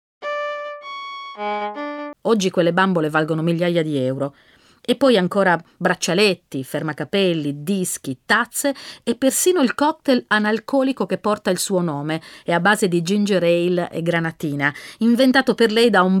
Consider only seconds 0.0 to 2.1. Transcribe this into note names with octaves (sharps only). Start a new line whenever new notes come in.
D5
C#6
G#3
D4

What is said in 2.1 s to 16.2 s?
Oggi quelle bambole valgono migliaia di euro. E poi ancora braccialetti, fermacapelli, dischi, tazze e persino il cocktail analcolico che porta il suo nome, è a base di ginger ale e granatina, inventato per lei da un